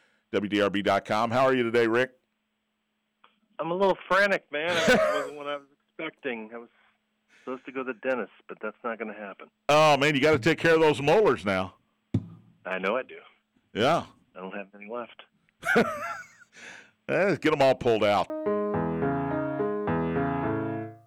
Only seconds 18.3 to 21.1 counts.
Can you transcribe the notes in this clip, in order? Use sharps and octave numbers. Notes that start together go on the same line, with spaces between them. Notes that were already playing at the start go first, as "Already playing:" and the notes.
Already playing: D#4
G#3
E2
C#3
D#4
G#3
E2
C#3
A2